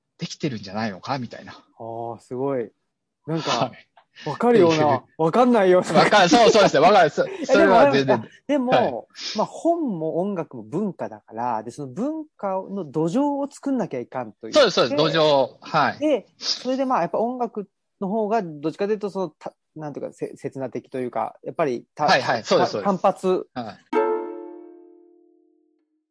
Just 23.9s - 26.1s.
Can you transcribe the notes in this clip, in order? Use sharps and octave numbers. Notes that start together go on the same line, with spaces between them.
D#4 F4 A4 C#5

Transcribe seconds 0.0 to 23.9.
できてるんじゃないのかみたいな。ああ、すごい。なんはか、い。わかるような、わかんないような。わかる、そうそうですね。わかる。そ それは全然。でも、はいまあ本も音楽も文化だから、で、その文化の土壌を作んなきゃいかんという。そうです、そうです。土壌。はい。で、それでまあやっぱ音楽の方がどっちかというとその、たなんていうか、せ刹那的というか、やっぱりた、はいはいそうです単発、はい。